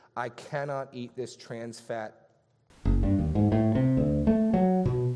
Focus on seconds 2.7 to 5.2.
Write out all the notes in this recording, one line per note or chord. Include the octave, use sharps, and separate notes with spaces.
F#1
G2
D#2
G#2
A2
C3
D2
A3
F#3
B2